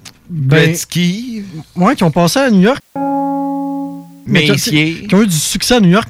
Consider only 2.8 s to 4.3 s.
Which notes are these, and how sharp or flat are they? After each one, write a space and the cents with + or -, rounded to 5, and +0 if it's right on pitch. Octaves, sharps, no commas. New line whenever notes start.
F3 -30 C#4 +0